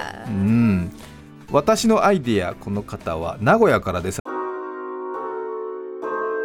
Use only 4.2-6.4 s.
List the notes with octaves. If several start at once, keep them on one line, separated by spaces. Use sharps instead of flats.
C4 D#4 F#4 A#4
C4 F#4 A4
A3 D#4 A4 C5